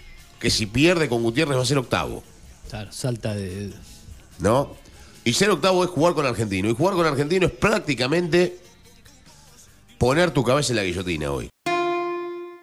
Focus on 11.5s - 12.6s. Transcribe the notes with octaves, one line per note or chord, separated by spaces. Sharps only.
F4